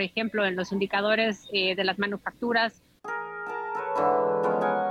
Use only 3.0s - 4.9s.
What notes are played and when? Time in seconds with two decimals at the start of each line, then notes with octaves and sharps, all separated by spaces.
3.04 G#4 A#4
3.46 A#4 A5 A#5
3.75 A4 B4 C#5
3.95 G#2 D3 E3 E4
4.43 F3 G#3 B3 C#4
4.61 G#4 A#4 F#5 G#5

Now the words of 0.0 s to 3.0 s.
ejemplo, en los indicadores eh, de las manufacturas